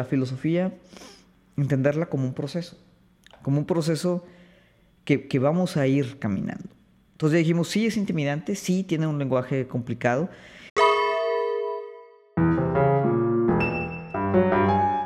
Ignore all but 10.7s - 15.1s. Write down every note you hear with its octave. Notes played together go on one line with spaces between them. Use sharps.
G#4 A#4 E5 B5
E2
C3
C#3
A#2
E1
E7
G2
F#3
G2
G#5